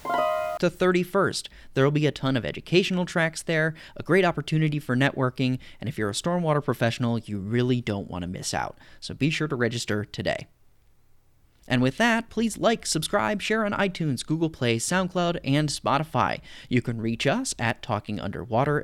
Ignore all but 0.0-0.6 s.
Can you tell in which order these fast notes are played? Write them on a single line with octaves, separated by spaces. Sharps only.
C6 F5 B5 D#5